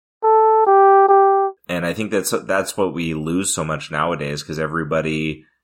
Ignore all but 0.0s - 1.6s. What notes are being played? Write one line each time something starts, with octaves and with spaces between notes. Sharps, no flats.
A4
G4
G4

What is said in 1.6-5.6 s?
And I think that's, that's what we lose so much nowadays because everybody